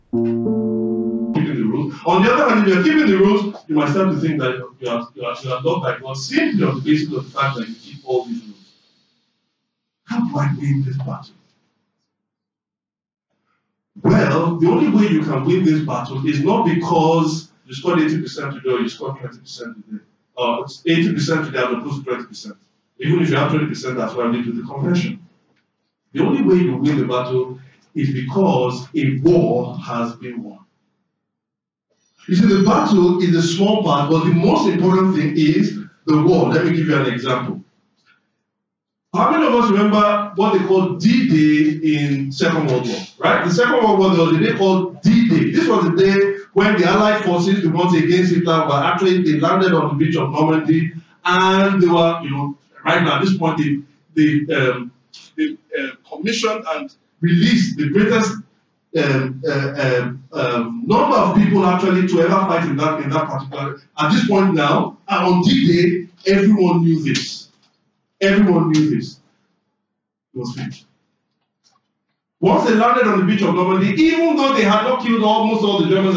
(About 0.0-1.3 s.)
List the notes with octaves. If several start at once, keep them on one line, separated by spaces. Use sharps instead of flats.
A#2
A3